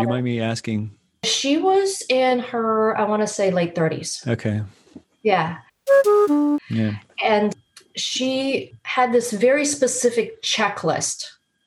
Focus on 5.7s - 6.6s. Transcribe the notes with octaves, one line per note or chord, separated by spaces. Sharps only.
C#5
G#4
D4